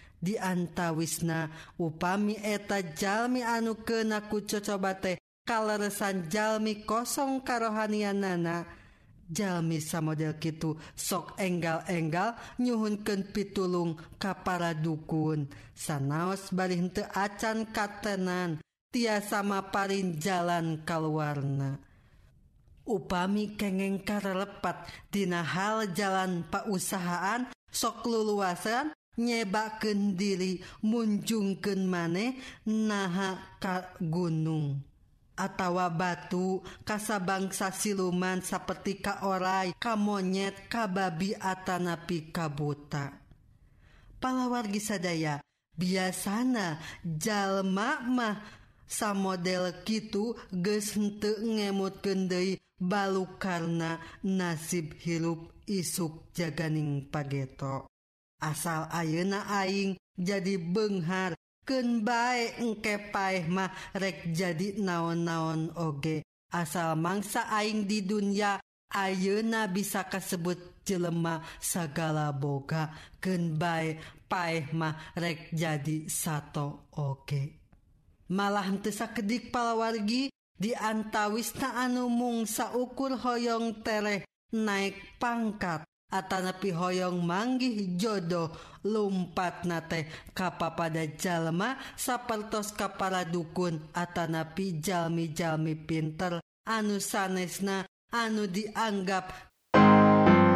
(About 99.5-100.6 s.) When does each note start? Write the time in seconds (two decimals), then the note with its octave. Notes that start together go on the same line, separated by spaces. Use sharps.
99.74 G#2 D#3 G#3 C4 C5 C6
100.26 G2 F3 C4